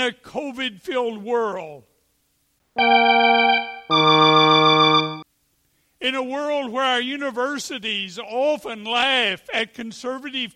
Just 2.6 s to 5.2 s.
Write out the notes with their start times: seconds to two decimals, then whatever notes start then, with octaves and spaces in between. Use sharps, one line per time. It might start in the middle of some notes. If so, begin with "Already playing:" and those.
2.79 A#3 G5
3.91 D#3 D6